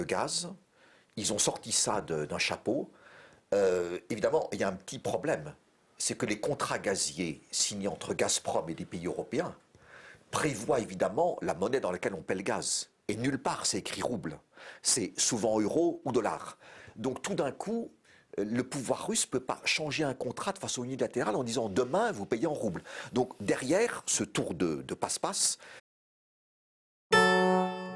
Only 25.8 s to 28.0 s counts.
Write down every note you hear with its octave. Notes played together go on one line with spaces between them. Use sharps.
F#3 A4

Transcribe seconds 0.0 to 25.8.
le gaz. Ils ont sorti ça d'un chapeau. évidemment, il y a un petit problème c'est que les contrats gaziers signés entre Gazprom et des pays européens prévoient évidemment la monnaie dans laquelle on paie le gaz. Et nulle part c'est écrit rouble. C'est souvent euro ou dollar. Donc tout d'un coup, le pouvoir russe ne peut pas changer un contrat de façon unilatérale en disant demain vous payez en rouble. Donc derrière ce tour de passe-passe,